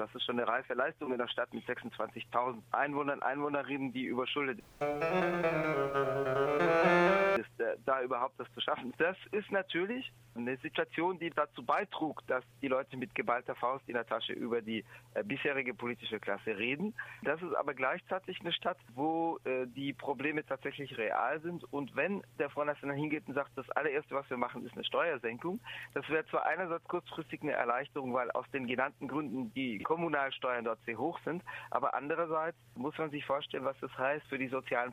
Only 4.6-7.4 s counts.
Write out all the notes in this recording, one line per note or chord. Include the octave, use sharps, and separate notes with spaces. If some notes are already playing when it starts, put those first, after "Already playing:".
D3
E3
F#3
F3
F3
E3
D#3
D#3
C#3
C#3
C3
C#3
C3
C#3
D3
F3
E3
F#3
F3
G3